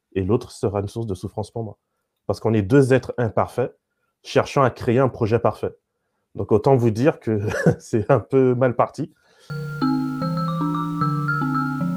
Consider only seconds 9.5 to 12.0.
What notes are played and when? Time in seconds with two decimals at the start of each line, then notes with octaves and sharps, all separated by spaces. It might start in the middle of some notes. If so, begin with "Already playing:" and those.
Already playing: D3 F6
9.82 C4 E6
10.22 E3 E6
10.37 E6
10.48 D6
10.61 D4
10.74 D6
11.01 D3 E6
11.28 F6
11.41 C4
11.55 E6
11.81 F3